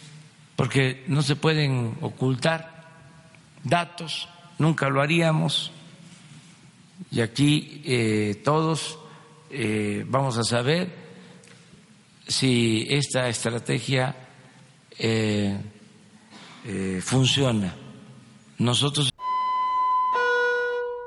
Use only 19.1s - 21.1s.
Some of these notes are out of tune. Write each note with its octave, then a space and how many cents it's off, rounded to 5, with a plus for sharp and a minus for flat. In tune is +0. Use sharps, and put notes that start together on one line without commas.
B5 +40
B4 -30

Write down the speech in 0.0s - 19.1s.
porque no se pueden ocultar datos, nunca lo haríamos, y aquí eh, todos eh, vamos a saber si esta estrategia eh, funciona. Nosotros